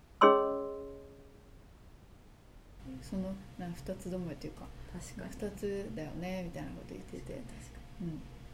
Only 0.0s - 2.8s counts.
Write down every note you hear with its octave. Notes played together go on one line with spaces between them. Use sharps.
C#4 G#4 C#5 D#5 C6 E6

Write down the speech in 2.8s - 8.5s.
そのなん2つどもえというか確かに。2つだよねみたいなこと言ってて、うん、